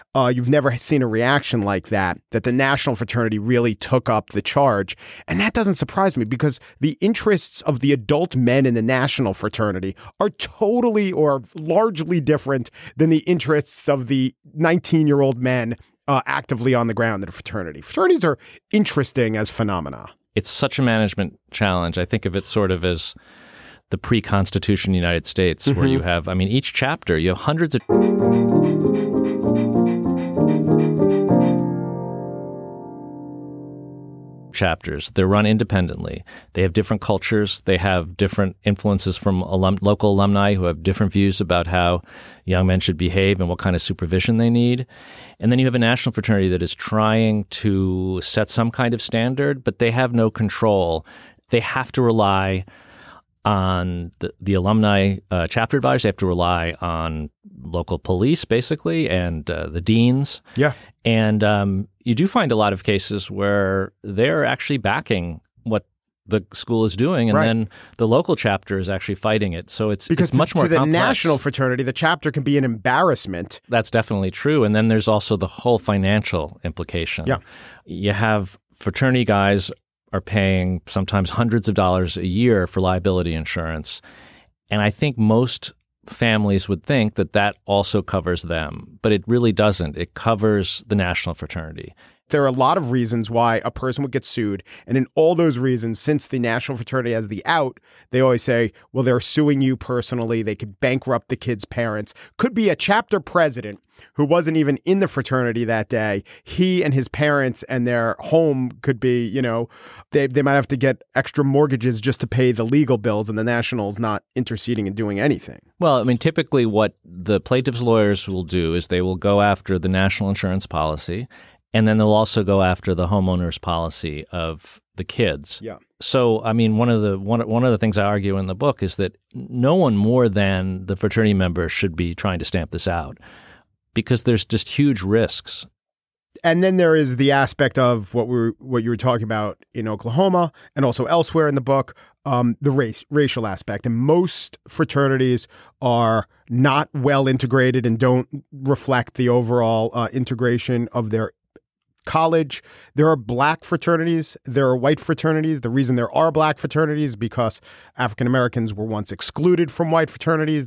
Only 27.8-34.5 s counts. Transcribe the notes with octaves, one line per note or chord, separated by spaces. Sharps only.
G3 A#3 F4 G#4
A#2 G3 A#3
D#3 G3 D4 F4
G#3 C4 G4
G#3 C4 D#4 G4
A#2 G#3 D4
F3 A#3 F4
F3 C4 F4
D#3 G3 A#3 D4 G#4
D#3 A#3 F4 G#4
G3 D4 G4
C3 F3 A#3 D4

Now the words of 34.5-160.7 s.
chapters. They're run independently. They have different cultures. They have different influences from alum- local alumni who have different views about how young men should behave and what kind of supervision they need. And then you have a national fraternity that is trying to set some kind of standard, but they have no control. They have to rely on the, the alumni uh, chapter advisors. They have to rely on local police, basically, and uh, the deans. Yeah. And um, you do find a lot of cases where they're actually backing what the school is doing, and Right. then the local chapter is actually fighting it. So it's Because it's much more to the complex. national fraternity, the chapter can be an embarrassment. That's definitely true. And then there's also the whole financial implication. Yeah. You have fraternity guys are paying sometimes hundreds of dollars a year for liability insurance. And I think most families would think that that also covers them, but it really doesn't. It covers the national fraternity. There are a lot of reasons why a person would get sued. And in all those reasons, since the national fraternity has the out, they always say, well, they're suing you personally. They could bankrupt the kid's parents. Could be a chapter president who wasn't even in the fraternity that day. He and his parents and their home could be, you know, they, they might have to get extra mortgages just to pay the legal bills, and the national's not interceding and doing anything. Well, I mean, typically what the plaintiff's lawyers will do is they will go after the national insurance policy, and then they'll also go after the homeowner's policy of the kids. Yeah. So, I mean, one of the one one of the things I argue in the book is that no one more than the fraternity members should be trying to stamp this out because there's just huge risks. and then there is the aspect of what we were, what you were talking about in Oklahoma and also elsewhere in the book, um, the race racial aspect. And most fraternities are not well integrated and don't reflect the overall uh, integration of their college. There are black fraternities. There are white fraternities. The reason there are black fraternities because African Americans were once excluded from white fraternities.